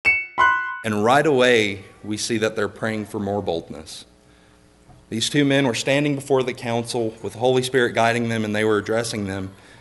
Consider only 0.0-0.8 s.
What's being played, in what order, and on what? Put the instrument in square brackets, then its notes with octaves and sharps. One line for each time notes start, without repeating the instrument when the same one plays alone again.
[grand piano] C#7 E7
B5 C6 F#6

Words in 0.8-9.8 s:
And right away, we see that they're praying for more boldness. These two men were standing before the council with the Holy Spirit guiding them, and they were addressing them,